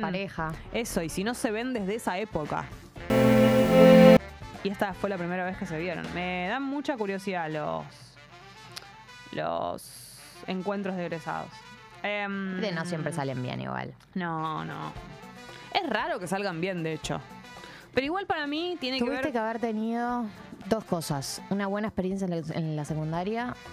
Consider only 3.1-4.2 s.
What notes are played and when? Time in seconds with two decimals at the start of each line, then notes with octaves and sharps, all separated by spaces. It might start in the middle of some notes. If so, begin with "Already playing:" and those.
Already playing: B2 A3 C4
3.66 F3 A3 C4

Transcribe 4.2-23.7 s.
Y esta fue la primera vez que se vieron. Me dan mucha curiosidad los. Los encuentros de egresados. Em, De no siempre salen bien igual. No, no. Es raro que salgan bien, de hecho. Pero igual para mí tiene que Tuviste ver. que haber tenido dos cosas. Una buena experiencia en la, en la secundaria